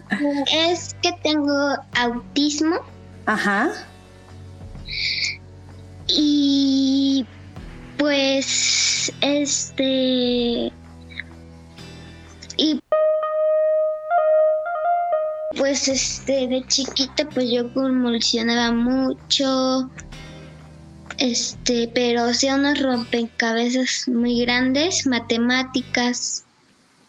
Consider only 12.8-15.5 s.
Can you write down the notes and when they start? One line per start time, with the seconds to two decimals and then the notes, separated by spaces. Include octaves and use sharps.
12.92 D#5
13.23 D#5
14.11 F5
14.18 D#5
14.66 F5
14.75 D#5
14.85 F5
15.12 D#5